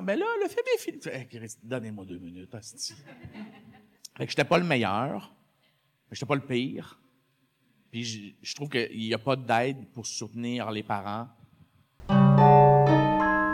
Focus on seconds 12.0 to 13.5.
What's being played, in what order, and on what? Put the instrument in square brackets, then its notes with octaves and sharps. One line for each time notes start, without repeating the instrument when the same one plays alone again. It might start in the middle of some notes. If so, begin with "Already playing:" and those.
[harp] C#3 G3
[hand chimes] G#4 D5 F#5 [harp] A5
[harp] D#4 A4 [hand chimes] D#5 A5
[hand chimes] C6 E6 G#6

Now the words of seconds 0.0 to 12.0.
Ben là, le fait bien fini. Donnez-moi deux minutes, hostie. Fait que j'étais pas le meilleur, j'étais pas le pire. Puis je, je trouve qu'il n'y a pas d'aide pour soutenir les parents.